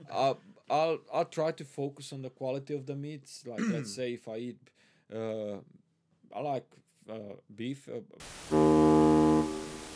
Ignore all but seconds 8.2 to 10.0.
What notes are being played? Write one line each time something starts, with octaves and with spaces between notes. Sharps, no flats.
D#2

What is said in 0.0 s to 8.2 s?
I'll, I'll I'll try to focus on the quality of the meats. Like let's say if I eat, uh, I like uh, beef. Uh,